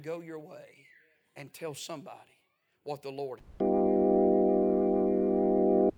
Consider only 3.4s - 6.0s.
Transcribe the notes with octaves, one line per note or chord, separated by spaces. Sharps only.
G3 B3 D#4 F4 G4